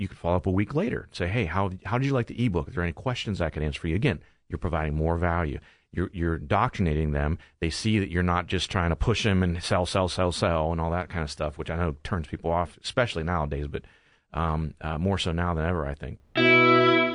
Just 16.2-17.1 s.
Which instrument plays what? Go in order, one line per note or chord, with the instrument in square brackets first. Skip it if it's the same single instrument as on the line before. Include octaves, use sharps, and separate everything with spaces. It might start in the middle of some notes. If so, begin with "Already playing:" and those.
[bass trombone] B2 [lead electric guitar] E4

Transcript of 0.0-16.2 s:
You could follow up a week later. Say, hey, how how did you like the ebook? Is there any questions I can answer for you? Again, you're providing more value. You're you're indoctrinating them. They see that you're not just trying to push them and sell, sell, sell, sell, and all that kind of stuff, which I know turns people off, especially nowadays, but um, uh, more so now than ever, I think.